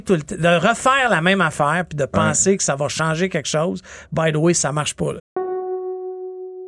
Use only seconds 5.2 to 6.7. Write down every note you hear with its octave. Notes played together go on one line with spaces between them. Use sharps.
F#4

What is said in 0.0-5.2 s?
tout le temps, de refaire la même affaire puis de penser que ça va changer quelque chose. By the way, ça marche pas, là.